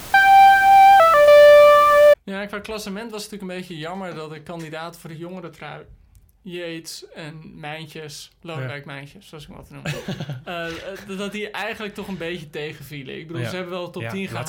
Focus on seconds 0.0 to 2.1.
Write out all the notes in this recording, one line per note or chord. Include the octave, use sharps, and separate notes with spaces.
G5
E5
D5
D5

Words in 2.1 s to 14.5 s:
Ja, qua klassement was het natuurlijk een beetje jammer dat de kandidaten voor de jongere trui... Yates en Mijntjes, Lodewijk Mijntjes, zoals ik hem altijd noem. eh, eh, dat die eigenlijk toch een beetje tegenvielen. Ik bedoel, Ja. ze hebben wel top Ja, 10 laat gehaald.